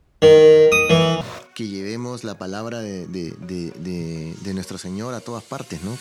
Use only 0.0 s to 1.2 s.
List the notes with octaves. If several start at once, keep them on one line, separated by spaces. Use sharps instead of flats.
D#3
D#6
E3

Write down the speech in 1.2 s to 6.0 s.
que llevemos la palabra de, de nuestro Señor a todas partes, ¿no?